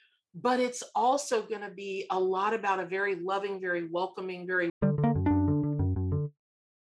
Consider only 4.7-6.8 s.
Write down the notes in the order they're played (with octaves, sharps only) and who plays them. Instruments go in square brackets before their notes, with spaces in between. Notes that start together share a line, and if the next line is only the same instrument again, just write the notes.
[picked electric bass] D3 G3
D3
A#3
F#2
F#2 D4
D3
D3
F#2
F#2
D3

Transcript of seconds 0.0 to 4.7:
But it's also going to be a lot about a very loving, very welcoming, very